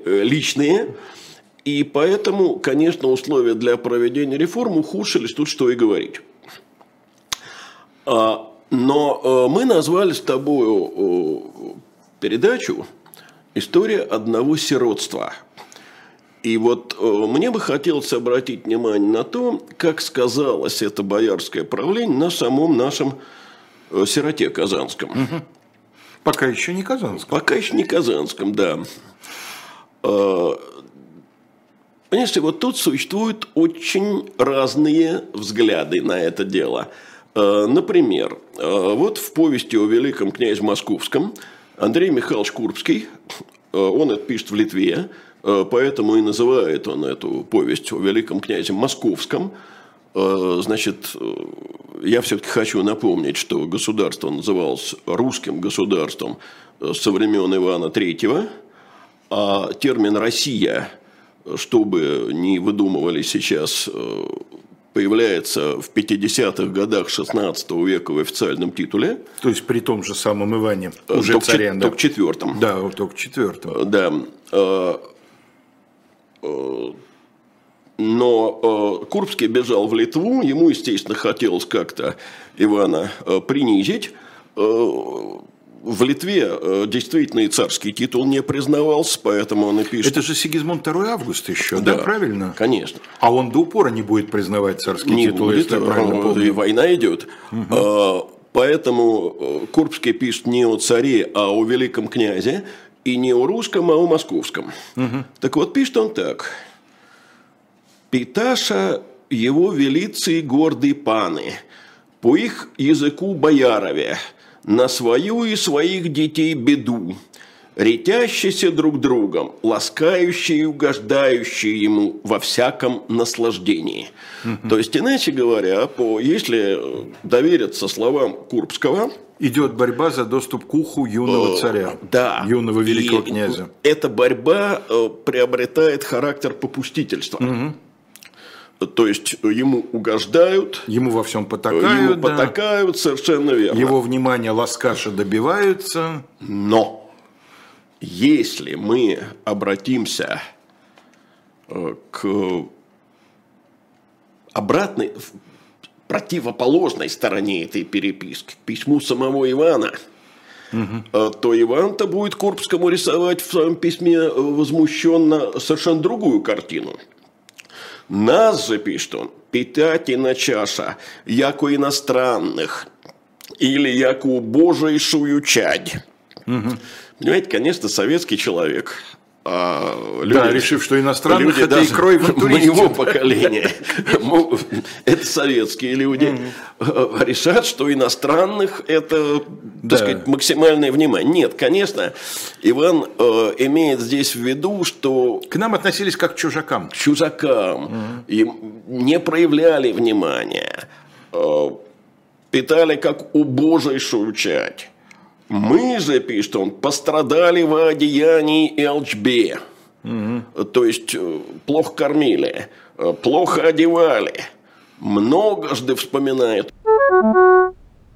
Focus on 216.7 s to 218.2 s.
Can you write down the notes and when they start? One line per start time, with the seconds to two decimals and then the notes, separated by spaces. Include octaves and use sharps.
216.87 A4
216.99 C#5
217.11 F#4
217.22 A3
217.34 F#4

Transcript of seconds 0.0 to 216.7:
э, личные, и поэтому, конечно, условия для проведения реформ ухудшились, тут что и говорить. Но э, мы назвали с тобой передачу История одного сиротства. И вот э, мне бы хотелось обратить внимание на то, как сказалось это боярское правление на самом нашем э, сироте Казанском. Угу. Пока еще не Казанском. Пока еще не Казанском, да. Э, понимаете, вот тут существуют очень разные взгляды на это дело. Например, вот в повести о великом князе Московском– Андрей Михайлович Курбский, э, он это пишет в Литве, э, поэтому и называет он эту повесть о великом князе Московском. Э, значит, я все-таки хочу напомнить, что государство называлось русским государством со времен Ивана III, а термин «Россия», чтобы не выдумывали сейчас появляется в 50-х годах 16 века в официальном титуле. То есть при том же самом Иване, э, уже только, царе, да? Только четвертом. Да, только четвертом. Э, да. Э, но Курбский бежал в Литву, ему, естественно, хотелось как-то Ивана принизить в Литве э, действительно и царский титул не признавался, поэтому он и пишет. Это же Сигизмунд II Август еще, да, да правильно? Конечно. А он до упора не будет признавать царский не титул, будет, если я правильно э, помню. И война идет. Угу. Поэтому э, Курбский пишет не о царе, а о великом князе, и не о русском, а о московском. Угу. Так вот, пишет он так. «Питаша его велицы гордые паны, по их языку боярове, на свою и своих детей беду. ретящиеся друг другом, ласкающие и угождающие ему во всяком наслаждении. Угу. То есть, иначе говоря, по, если довериться словам Курбского, идет борьба за доступ к уху юного э, царя, да, юного великого князя. Эта борьба э, приобретает характер попустительства. Угу. То есть ему угождают. Ему во всем потакают. Ему потакают, да. совершенно верно. Его внимание ласкаша добиваются. Но если мы обратимся э, к обратной, противоположной стороне этой переписки, к письму самого Ивана, угу. то Иван-то будет Курбскому рисовать в своем письме возмущенно совершенно другую картину– нас же, пишет он, питательна чаша, яко иностранных, или яко у Божейшую чадь. Угу. Понимаете, конечно, советский человек а люди, да, решив, что иностранных люди, это и кровь моего поколения, это советские люди, решат, что иностранных это, так сказать, максимальное внимание. Нет, конечно, Иван э, имеет здесь в виду, что... К нам относились как к чужакам. К чужакам. И не проявляли внимания. Э, питали как у Божейшую чать. Мы же, пишет он, пострадали в одеянии и алчбе. Угу. То есть, э, плохо кормили, э, плохо одевали. Многожды, вспоминает